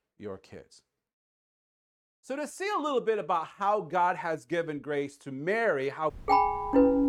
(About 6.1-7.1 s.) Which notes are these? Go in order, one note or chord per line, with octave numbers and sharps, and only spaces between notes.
G#4 G5 G#5 B5
C#4 E4 B4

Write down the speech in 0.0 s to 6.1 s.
your kids. So, to see a little bit about how God has given grace to Mary, how